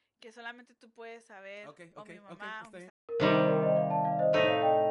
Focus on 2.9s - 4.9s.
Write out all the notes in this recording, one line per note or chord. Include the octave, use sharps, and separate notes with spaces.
A#4
C3 D#3 G3 C5
C5
A#4 D5
C5 D#5
D5 F5
F5 A5
D5 F5
C5 D#5
A2 A3 D#4 C5 D#5
D5 F5
D#5 G5